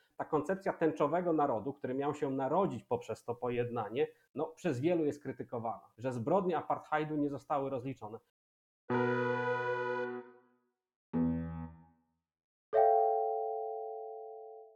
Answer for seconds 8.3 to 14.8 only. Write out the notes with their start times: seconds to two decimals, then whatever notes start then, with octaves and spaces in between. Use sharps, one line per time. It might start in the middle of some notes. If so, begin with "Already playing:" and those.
8.90 B2 A#4 B4
11.13 E2
12.73 A4 C#5 E5 F5 G5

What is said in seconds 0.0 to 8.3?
Ta koncepcja tęczowego narodu, który miał się narodzić poprzez przez to pojednanie, no, przez wielu jest krytykowana, że zbrodnie apartheidu nie zostały rozliczone.